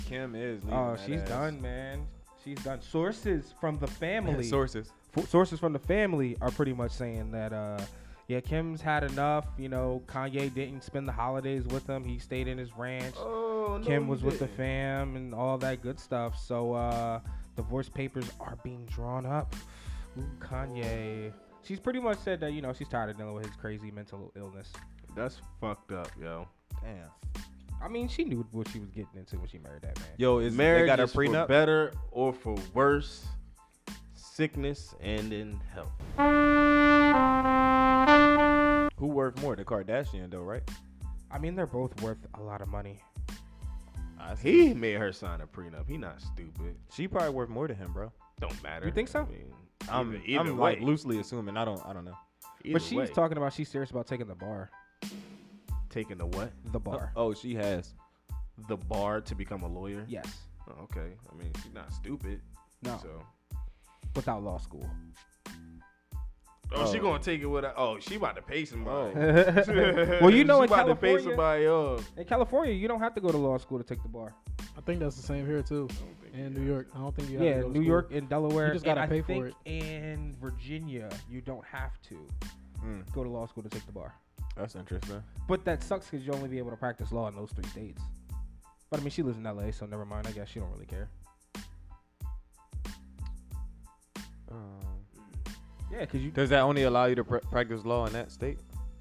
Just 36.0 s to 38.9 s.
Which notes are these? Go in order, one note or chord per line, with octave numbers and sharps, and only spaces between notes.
D4
C4
C4
D4
D4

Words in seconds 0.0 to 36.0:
Kim is. leaving Oh, that she's ass. done, man. She's done. Sources from the family. Sources. F- sources from the family are pretty much saying that uh yeah kim's had enough you know kanye didn't spend the holidays with him he stayed in his ranch Oh, no, kim he was with the fam and all that good stuff so uh divorce papers are being drawn up Ooh, kanye she's pretty much said that you know she's tired of dealing with his crazy mental illness That's fucked up, yo. Damn. i mean she knew what she was getting into when she married that man Yo, is Marriage they got a is for prenup? better or for worse, sickness and in health.